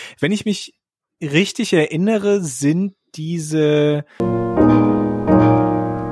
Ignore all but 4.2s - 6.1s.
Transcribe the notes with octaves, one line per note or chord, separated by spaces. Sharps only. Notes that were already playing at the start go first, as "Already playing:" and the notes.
Already playing: A#2 F#3 A#3 F4
A#2 G#3 B3 D#4
A#2 F#3 A#3 D#4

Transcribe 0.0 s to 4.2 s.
wenn ich mich richtig erinnere, sind diese